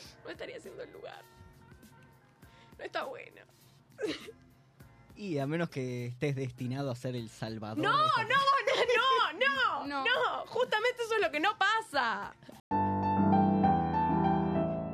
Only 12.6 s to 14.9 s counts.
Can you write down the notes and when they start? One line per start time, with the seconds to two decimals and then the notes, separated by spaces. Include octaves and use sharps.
12.71 G1 A5
13.03 A5
13.17 G2 E3 A3
13.32 G5
13.63 E2 G5
13.94 A5
14.09 E3 G3
14.24 G5
14.55 A1 E5